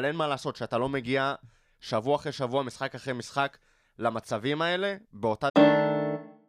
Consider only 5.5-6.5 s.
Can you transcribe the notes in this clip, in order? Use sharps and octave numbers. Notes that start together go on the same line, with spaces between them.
D#3 A3 D4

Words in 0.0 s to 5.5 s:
אין מה לעשות, שאתה לא מגיע שבוע אחרי שבוע, משחק אחרי משחק, למצבים האלה, באותה